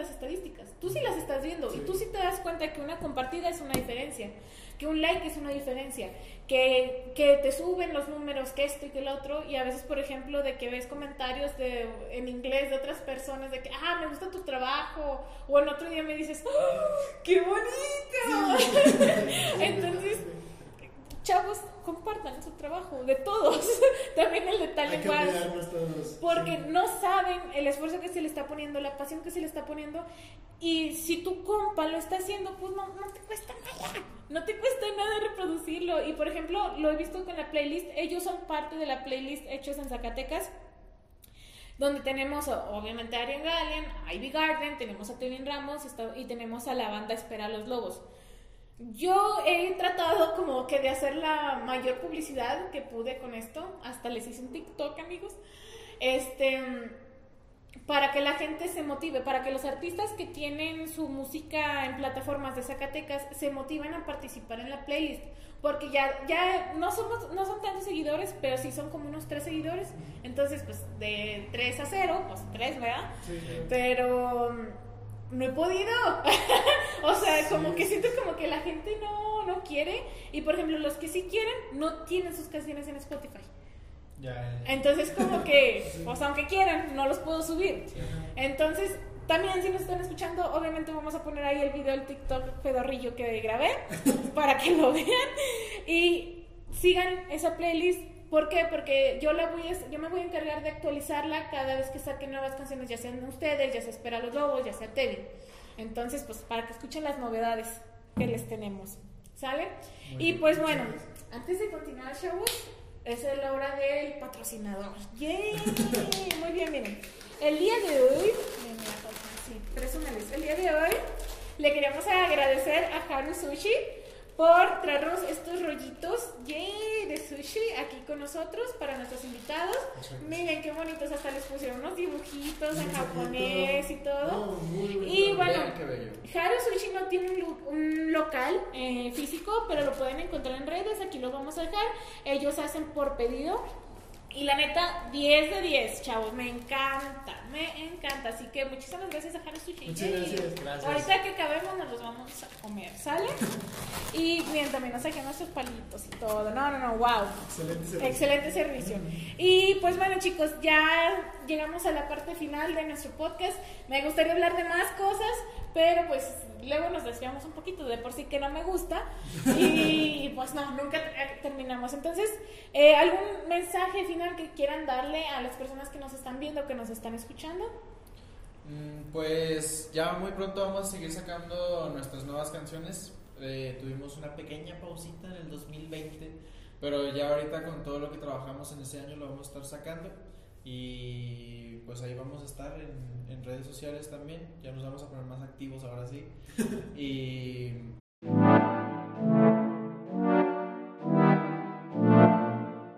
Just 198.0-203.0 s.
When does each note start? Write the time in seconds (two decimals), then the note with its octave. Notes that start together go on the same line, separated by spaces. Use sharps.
198.24 A2 E3 G3 B3 D4
199.16 C#3 E3 A3
200.08 F#3 A#3 D4
201.00 D#3 G3 B3 E4
201.92 A#2 F3 A3 D4